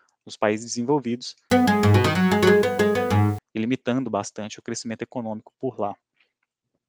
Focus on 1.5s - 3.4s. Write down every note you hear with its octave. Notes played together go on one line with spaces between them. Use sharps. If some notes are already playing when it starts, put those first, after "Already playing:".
B3
G#3
G#2
B2
D#3
F#3
G#3
F#3
G#3
B3
G#3
B3
G#2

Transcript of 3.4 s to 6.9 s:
e limitando bastante o crescimento econômico por lá.